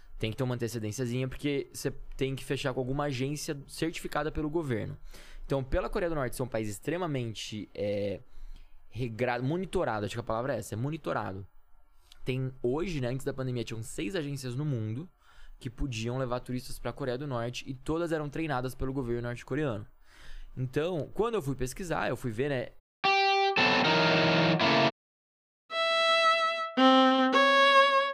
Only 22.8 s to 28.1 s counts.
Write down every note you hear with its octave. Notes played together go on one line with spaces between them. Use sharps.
G4
F#3 B3 C4 A4
E3 F#3 D#4 A#4
C#3 A3 A#3 E4
E5
C4
C#5